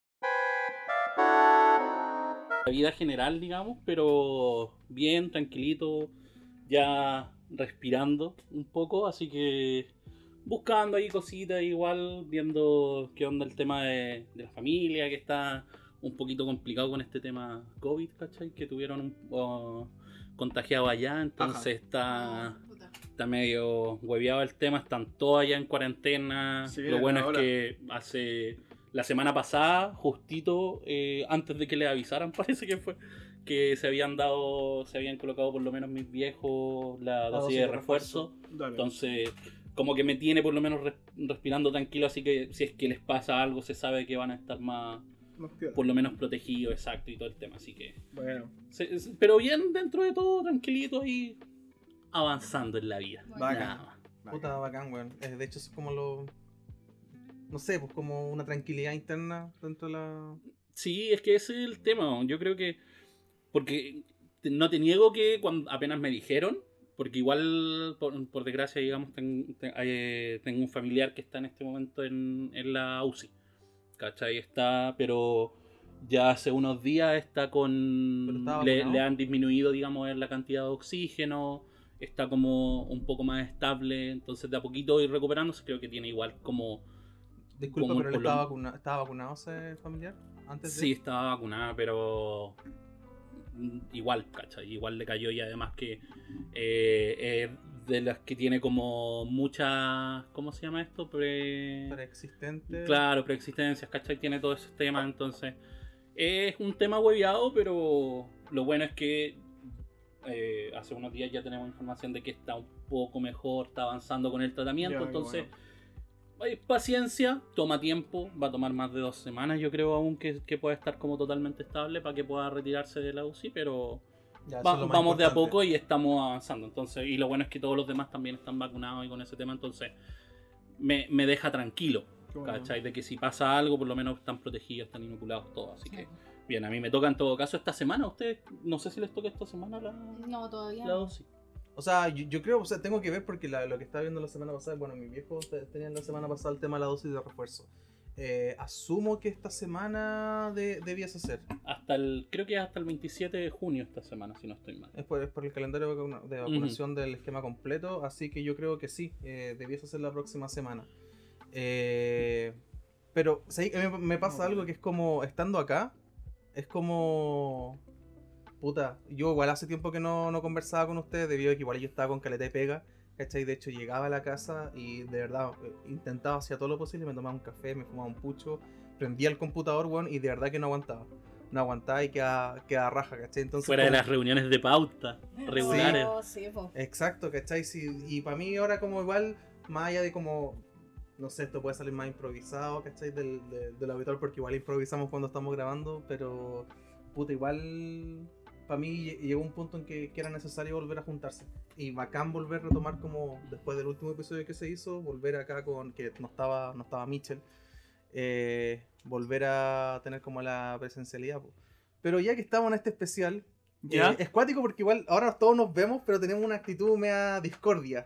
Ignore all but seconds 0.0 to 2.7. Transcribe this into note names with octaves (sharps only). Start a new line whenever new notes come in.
B4 C5 G5 G#5 B5
D5 E5 F5
D4 E4 F#4 A4 C#5 F#5
C4 D#4
A#4 E5